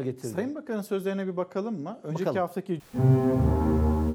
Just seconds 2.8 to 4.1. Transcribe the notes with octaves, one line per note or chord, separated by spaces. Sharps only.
C3
D#2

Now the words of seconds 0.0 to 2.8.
getirdi. Sayın Bakan'ın sözlerine bir bakalım mı? Önceki Bakalım. haftaki